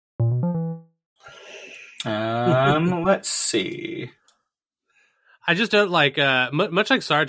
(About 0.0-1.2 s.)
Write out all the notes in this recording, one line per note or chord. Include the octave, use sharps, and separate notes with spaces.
A#2
B2
F3
E3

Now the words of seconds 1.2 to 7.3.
Um let's see. I just don't like uh much like Sarge.